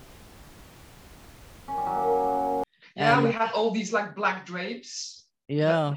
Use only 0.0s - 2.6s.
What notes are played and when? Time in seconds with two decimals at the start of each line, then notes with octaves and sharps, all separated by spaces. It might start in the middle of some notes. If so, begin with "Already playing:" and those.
1.68 C#4
1.77 G3
1.86 F#3
1.96 A#3